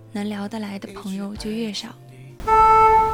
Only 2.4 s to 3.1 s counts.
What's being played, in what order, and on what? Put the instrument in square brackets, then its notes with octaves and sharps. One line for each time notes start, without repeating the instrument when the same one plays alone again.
[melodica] A4